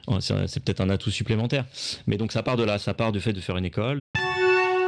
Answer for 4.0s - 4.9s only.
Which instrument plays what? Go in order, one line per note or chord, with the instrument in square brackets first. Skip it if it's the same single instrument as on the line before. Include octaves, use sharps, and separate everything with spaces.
[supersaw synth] F#4 [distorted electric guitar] A5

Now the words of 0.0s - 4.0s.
C'est c'est peut-être un atout supplémentaire. Mais donc ça part de là, ça part du fait de faire une école.